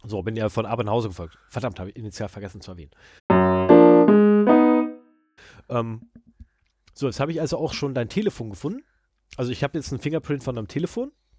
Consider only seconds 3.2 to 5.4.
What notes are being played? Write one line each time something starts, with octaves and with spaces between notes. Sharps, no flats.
F#2
F3 A#3 D4
G#3
B3 D#4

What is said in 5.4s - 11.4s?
Ähm, so, jetzt habe ich also auch schon dein Telefon gefunden. Also ich habe jetzt einen Fingerprint von deinem Telefon,